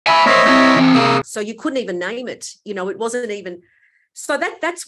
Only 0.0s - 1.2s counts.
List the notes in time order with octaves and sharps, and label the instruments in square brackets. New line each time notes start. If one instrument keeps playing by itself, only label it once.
[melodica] E5 [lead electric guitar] G#5 B5
[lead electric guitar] A#3 C5 [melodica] C#5 D#5 E5
[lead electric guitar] C4 E4
E3 C4
[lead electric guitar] C3 G#4 [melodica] A#3 D#6 E6